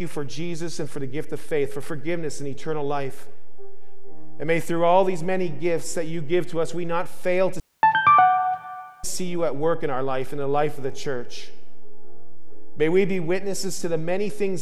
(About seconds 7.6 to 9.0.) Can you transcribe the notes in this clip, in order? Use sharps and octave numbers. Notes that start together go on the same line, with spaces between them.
A5
G6
D6
F#5